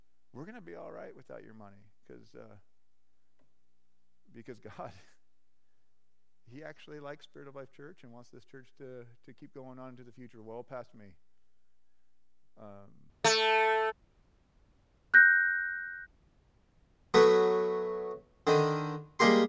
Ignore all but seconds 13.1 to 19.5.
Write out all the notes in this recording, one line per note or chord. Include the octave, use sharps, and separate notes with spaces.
A3
F#6 G6 A#6
F#3 A3 B3
D3 D#3
G3 G#3 A#3 G4 C6